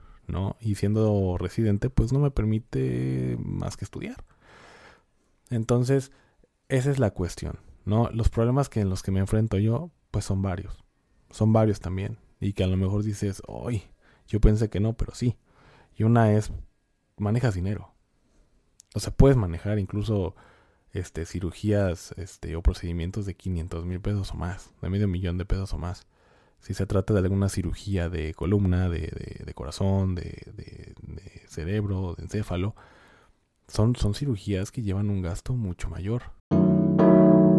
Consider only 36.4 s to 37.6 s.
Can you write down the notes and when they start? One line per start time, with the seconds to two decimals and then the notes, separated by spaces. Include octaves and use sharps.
36.51 F#2 D#3 F#3 A3 E4
36.99 D#3 F#3 A3 E4